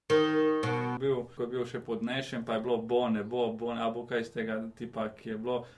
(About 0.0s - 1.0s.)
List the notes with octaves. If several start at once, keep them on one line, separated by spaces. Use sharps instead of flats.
D#3
B2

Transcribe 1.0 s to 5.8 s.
bil, ko je bil še podnešen, pa je bilo bo, ne bo, bo, a bo kaj iz tega tipa, ki je bilo